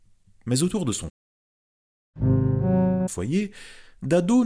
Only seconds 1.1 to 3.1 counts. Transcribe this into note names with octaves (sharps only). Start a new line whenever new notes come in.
G#1 C3
F#3